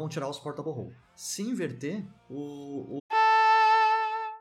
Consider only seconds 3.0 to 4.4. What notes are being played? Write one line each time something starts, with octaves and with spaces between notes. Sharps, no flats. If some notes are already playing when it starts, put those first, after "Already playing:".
A4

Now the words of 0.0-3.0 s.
vão tirar os Portable Hole. Se inverter, o,